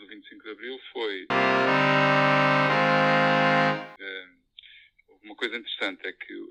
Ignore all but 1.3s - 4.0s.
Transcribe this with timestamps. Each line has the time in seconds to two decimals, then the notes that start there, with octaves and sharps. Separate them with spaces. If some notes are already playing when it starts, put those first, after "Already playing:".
Already playing: C3 G3 A#3 F4
1.64 D3 G3 C4 D#4
2.67 D#3 G#3 C4 F4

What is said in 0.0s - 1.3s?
do 25 de Abril foi